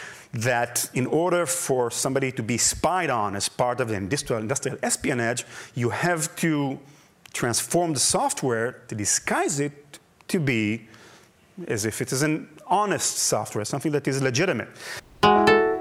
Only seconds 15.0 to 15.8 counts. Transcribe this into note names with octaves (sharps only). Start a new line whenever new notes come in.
G#3 F#4
E4
F#4 A4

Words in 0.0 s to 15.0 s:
that in order for somebody to be spied on as part of industrial, industrial espionage, you have to transform the software to disguise it to be as if it is an honest software, something that is legitimate.